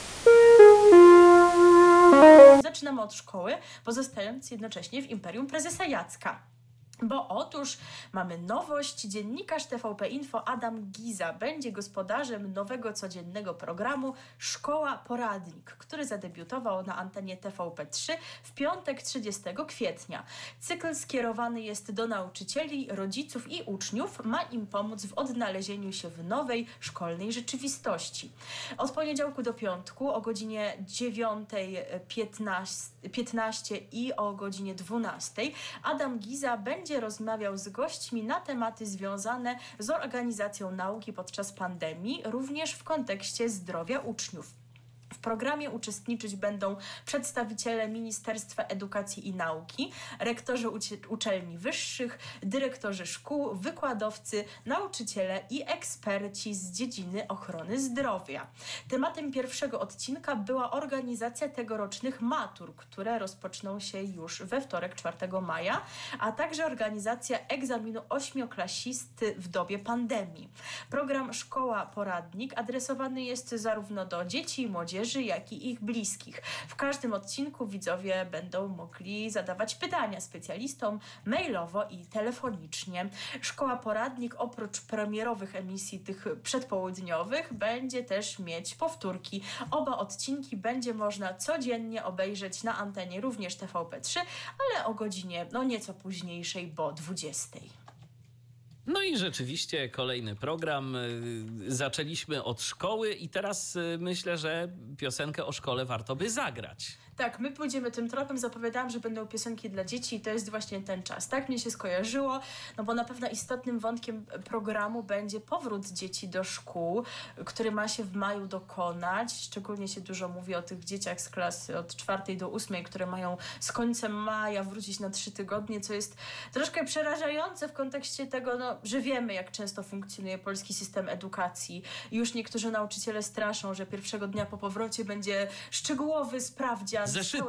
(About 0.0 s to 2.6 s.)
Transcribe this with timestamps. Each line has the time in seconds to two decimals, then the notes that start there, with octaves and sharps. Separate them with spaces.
0.26 A#4
0.59 G#4
0.92 F4
2.12 C#4
2.22 D#4
2.38 C#4